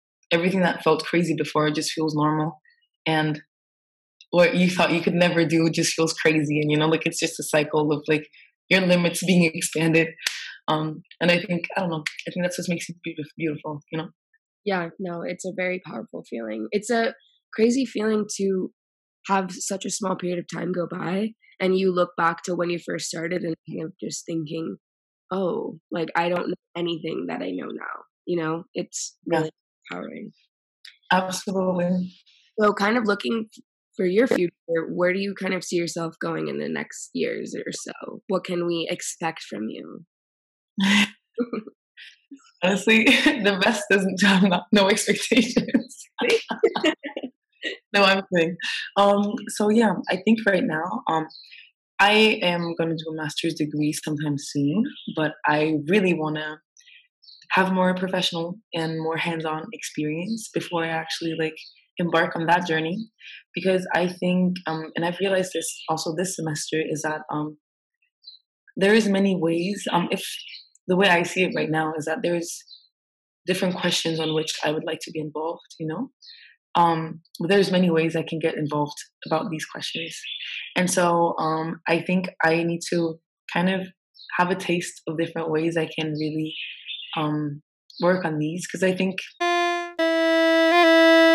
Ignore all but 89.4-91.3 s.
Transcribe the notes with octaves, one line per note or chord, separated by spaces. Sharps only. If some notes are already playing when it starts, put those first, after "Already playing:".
Already playing: F4
E4
F4
E4